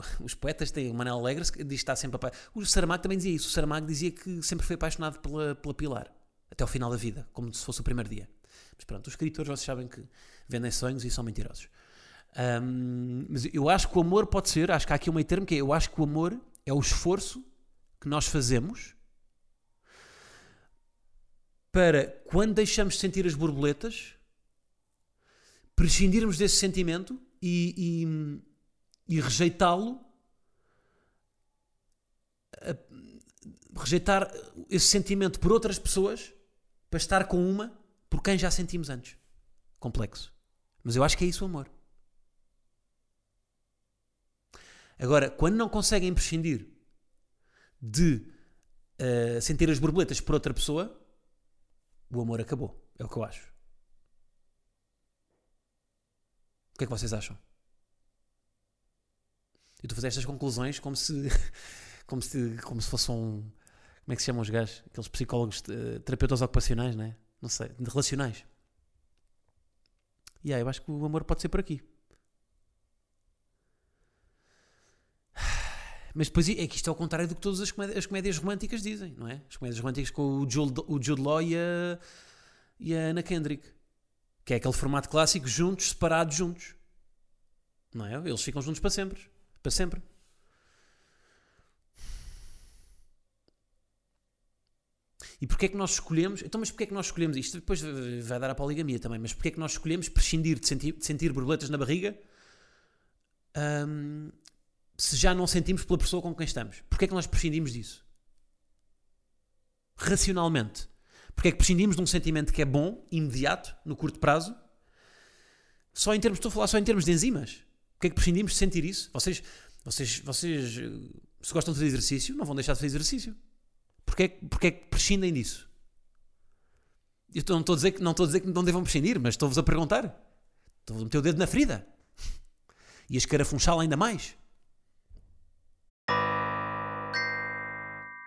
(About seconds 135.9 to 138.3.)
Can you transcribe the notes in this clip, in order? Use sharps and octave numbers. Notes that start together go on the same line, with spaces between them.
G#1 B4 B5 D6 A#6
G6 A#6 C7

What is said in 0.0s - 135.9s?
os poetas têm. O Manel Alegre diz que está sempre apaixonado. O Saramago também dizia isso. O Saramago dizia que sempre foi apaixonado pela, pela Pilar, até ao final da vida, como se fosse o primeiro dia. Mas pronto, os escritores, vocês sabem que vendem sonhos e são mentirosos. Um, mas eu acho que o amor pode ser, acho que há aqui um meio termo que é, eu acho que o amor é o esforço que nós fazemos para quando deixamos de sentir as borboletas, prescindirmos desse sentimento e, e, e rejeitá-lo, rejeitar esse sentimento por outras pessoas para estar com uma por quem já sentimos antes. Complexo. Mas eu acho que é isso o amor. Agora, quando não conseguem prescindir de eh, sentir as borboletas por outra pessoa, o amor acabou. É o que eu acho. O que é que vocês acham? Eu estou a fazer estas conclusões como se, como se, como se fosse um. Como é que se chamam os gajos? Aqueles psicólogos, eh, terapeutas ocupacionais, não é? Não sei, relacionais. E aí, eu acho que o amor pode ser por aqui. Mas depois é que isto é ao contrário do que todas as comédias, as comédias românticas dizem, não é? As comédias românticas com o Jude, o Jude Law e a, e a Anna Kendrick. Que é aquele formato clássico, juntos, separados, juntos. Não é? Eles ficam juntos para sempre. Para sempre. E porquê é que nós escolhemos... Então, mas porquê é que nós escolhemos isto? Depois vai dar a poligamia também. Mas porquê é que nós escolhemos prescindir de sentir, de sentir borboletas na barriga hum, se já não sentimos pela pessoa com quem estamos? Porquê é que nós prescindimos disso? Racionalmente. Porquê é que prescindimos de um sentimento que é bom, imediato, no curto prazo? Só em termos, estou a falar só em termos de enzimas. Porquê é que prescindimos de sentir isso? Vocês, vocês, vocês, eh, se gostam de fazer exercício, não vão deixar de fazer exercício. Porquê, é que- porquê é que prescindem disso? Eu não estou a dizer que não, estou a dizer que não devam prescindir, mas estou-vos a perguntar. Estou a meter o dedo na ferida. E a escarafunchá-la ainda mais.